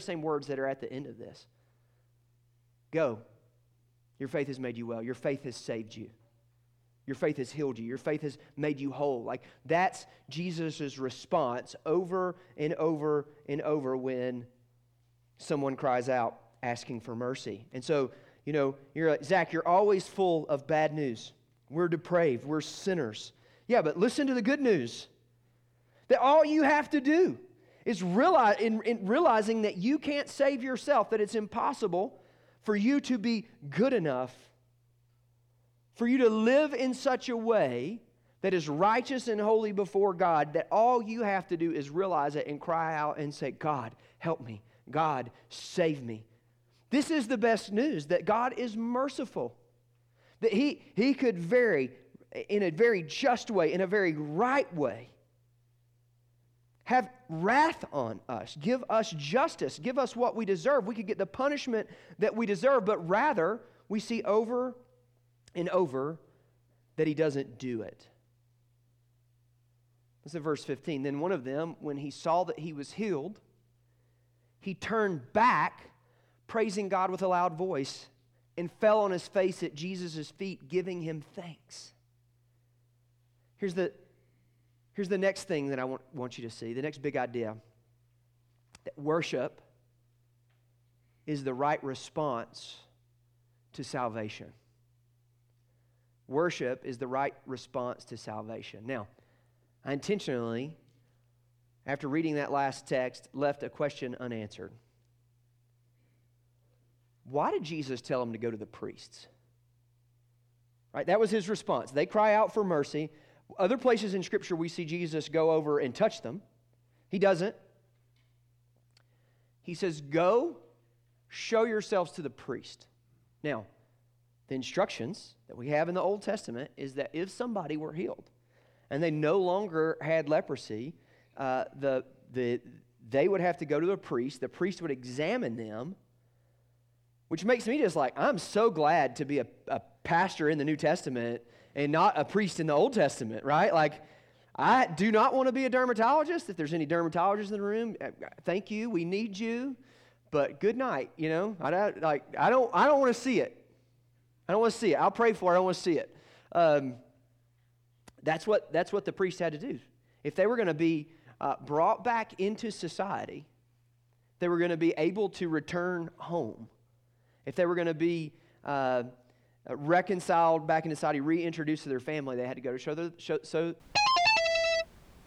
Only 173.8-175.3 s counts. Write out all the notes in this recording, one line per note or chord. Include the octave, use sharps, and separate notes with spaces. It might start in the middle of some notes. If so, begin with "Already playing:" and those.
G#5
C6
F5
A5
E5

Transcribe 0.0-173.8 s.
same words that are at the end of this Go. Your faith has made you well. Your faith has saved you. Your faith has healed you. Your faith has made you whole. Like that's Jesus' response over and over and over when someone cries out asking for mercy. And so, you know, you're like, Zack, you're always full of bad news. We're depraved. We're sinners. Yeah, but listen to the good news that all you have to do is realize, in, in realizing that you can't save yourself, that it's impossible for you to be good enough for you to live in such a way that is righteous and holy before God that all you have to do is realize it and cry out and say, God, help me. God, save me. This is the best news that God is merciful, that He, he could very, in a very just way, in a very right way, have wrath on us, give us justice, give us what we deserve. We could get the punishment that we deserve, but rather we see over and over that he doesn't do it. This is verse 15. Then one of them, when he saw that he was healed, he turned back, praising God with a loud voice, and fell on his face at Jesus' feet, giving him thanks. Here's the, here's the next thing that I want, want you to see the next big idea that worship is the right response to salvation. Worship is the right response to salvation. Now, I intentionally, after reading that last text, left a question unanswered. Why did Jesus tell him to go to the priests? Right? That was his response. They cry out for mercy. Other places in Scripture, we see Jesus go over and touch them. He doesn't. He says, Go, show yourselves to the priest. Now, the instructions that we have in the Old Testament is that if somebody were healed and they no longer had leprosy, uh, the, the, they would have to go to the priest. The priest would examine them, which makes me just like, I'm so glad to be a, a pastor in the New Testament and not a priest in the Old Testament, right? Like, I do not want to be a dermatologist. If there's any dermatologists in the room, uh, thank you. We need you. But good night. You know, I don't like. I don't. I don't want to see it. I don't want to see it. I'll pray for it. I don't want to see it. Um, that's, what, that's what the priest had to do. If they were going to be uh, brought back into society, they were going to be able to return home. If they were going to be uh, reconciled back into society, reintroduced to their family, they had to go to show, their, show, so,